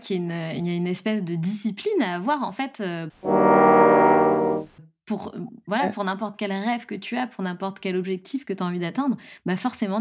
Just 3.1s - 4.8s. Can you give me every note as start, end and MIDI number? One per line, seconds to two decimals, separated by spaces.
3.25 4.58 43
3.25 4.58 51
3.25 4.58 54
3.25 4.58 55
3.25 4.58 58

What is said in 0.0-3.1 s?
qu'il y, a une, y a une espèce de discipline à avoir, en fait,